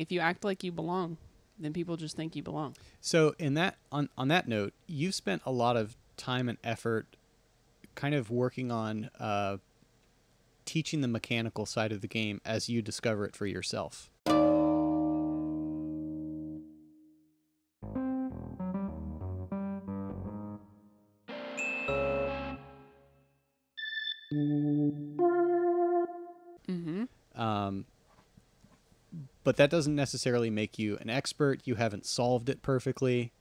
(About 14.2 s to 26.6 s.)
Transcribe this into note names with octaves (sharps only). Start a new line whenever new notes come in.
D#2 D5
G#1
C4
E1
F#3
G3
D#2
F#2
G3
G2
F#1
G#2
A#3 C4 D5
D#7 E7
C#2 C#3 E6
C4 C#5 G#5
A6
D3
F4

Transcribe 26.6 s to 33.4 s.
Mm-hmm. Um, but that doesn't necessarily make you an expert. You haven't solved it perfectly.